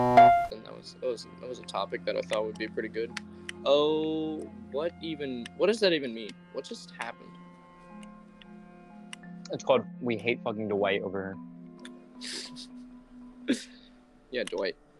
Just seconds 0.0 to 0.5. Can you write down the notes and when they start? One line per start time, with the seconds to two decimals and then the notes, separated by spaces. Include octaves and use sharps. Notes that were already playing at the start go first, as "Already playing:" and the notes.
Already playing: B2
0.17 F5